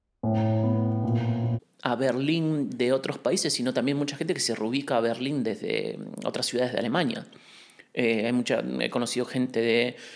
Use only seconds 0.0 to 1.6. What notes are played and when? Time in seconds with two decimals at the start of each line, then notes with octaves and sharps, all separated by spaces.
0.23 A2
0.63 B3
1.03 A#2
1.43 A#2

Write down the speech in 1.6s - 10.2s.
a Berlín de otros países, sino también mucha gente que se reubica a Berlín desde mm, otras ciudades de Alemania. Eh, hay mucha, he conocido gente de,